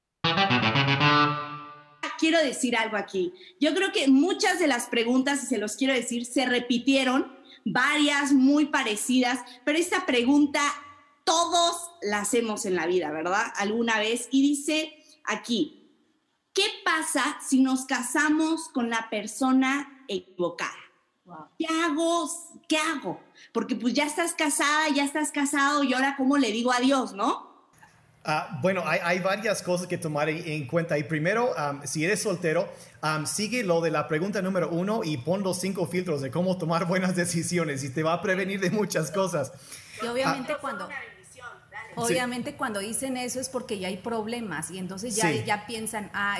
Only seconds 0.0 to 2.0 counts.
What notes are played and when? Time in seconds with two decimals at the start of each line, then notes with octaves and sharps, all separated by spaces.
0.25 E3
0.37 G3
0.50 B2
0.63 A2
0.75 C#3
0.88 C#3
1.00 D3